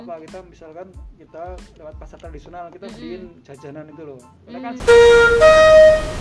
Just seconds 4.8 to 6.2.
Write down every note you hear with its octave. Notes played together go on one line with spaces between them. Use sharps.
A#4
D#5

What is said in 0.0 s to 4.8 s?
apa kita misalkan kita lewat pasar tradisional kita Mm-mm. beliin jajanan itu loh kita kan Mm.